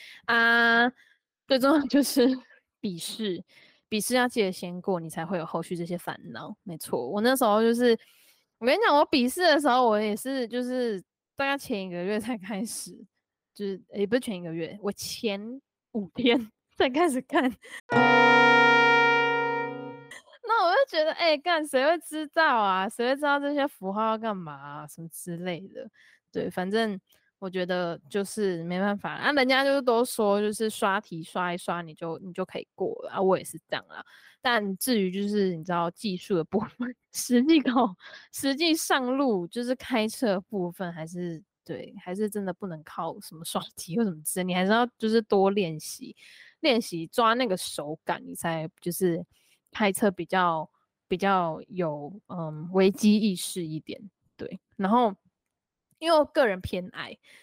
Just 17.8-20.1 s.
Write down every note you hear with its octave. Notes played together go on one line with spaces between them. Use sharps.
C#3 B3 A#4